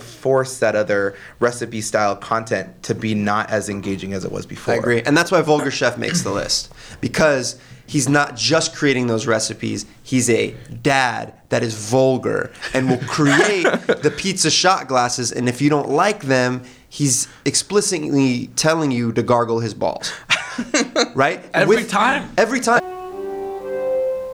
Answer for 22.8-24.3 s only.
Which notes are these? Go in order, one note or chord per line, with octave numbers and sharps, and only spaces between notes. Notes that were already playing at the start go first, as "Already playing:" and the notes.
Already playing: F#4
D2 D3 G3 G4
D2 D3 G3 C5